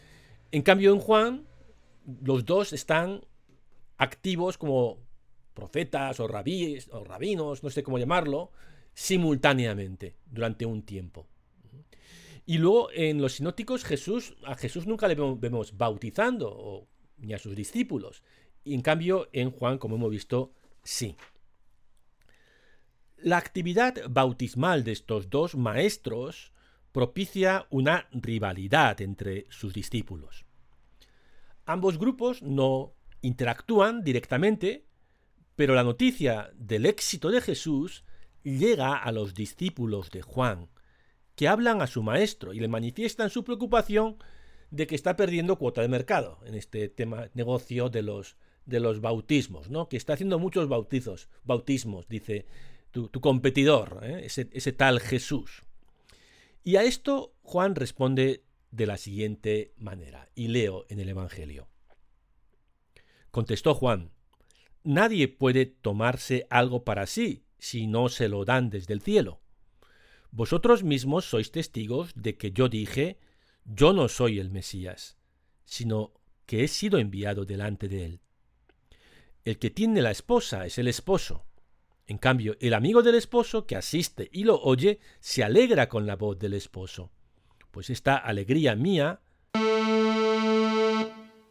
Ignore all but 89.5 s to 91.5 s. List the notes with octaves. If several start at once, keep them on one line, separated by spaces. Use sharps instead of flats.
A3 A4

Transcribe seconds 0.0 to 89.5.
En cambio en Juan los dos están activos como profetas o, rabíes, o rabinos, no sé cómo llamarlo, simultáneamente durante un tiempo. Y luego en los sinóticos Jesús, a Jesús nunca le vemos bautizando, ni a sus discípulos. Y en cambio en Juan, como hemos visto, sí. La actividad bautismal de estos dos maestros propicia una rivalidad entre sus discípulos. Ambos grupos no interactúan directamente, pero la noticia del éxito de Jesús llega a los discípulos de Juan, que hablan a su maestro y le manifiestan su preocupación de que está perdiendo cuota de mercado en este tema negocio de los de los bautismos, ¿no? Que está haciendo muchos bautizos, bautismos, dice tu, competidor, ¿eh? ese, ese tal Jesús. Y a esto Juan responde de la siguiente manera, y leo en el Evangelio. Contestó Juan, Nadie puede tomarse algo para sí si no se lo dan desde el cielo. Vosotros mismos sois testigos de que yo dije, yo no soy el Mesías, sino que he sido enviado delante de él. El que tiene la esposa es el esposo. En cambio, el amigo del esposo que asiste y lo oye se alegra con la voz del esposo, pues esta alegría mía